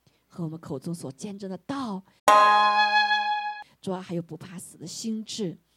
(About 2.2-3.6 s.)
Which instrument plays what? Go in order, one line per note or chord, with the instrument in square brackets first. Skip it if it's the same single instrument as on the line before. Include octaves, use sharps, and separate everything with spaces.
[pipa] G#3 [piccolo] G#5